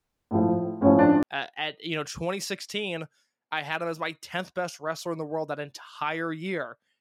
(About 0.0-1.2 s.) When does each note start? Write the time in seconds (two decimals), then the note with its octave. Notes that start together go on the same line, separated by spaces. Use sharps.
0.31 A2 F3
0.81 A2 F3 C#4
0.99 D4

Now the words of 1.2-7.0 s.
At, at you know 2016, I had him as my 10th best wrestler in the world that entire year.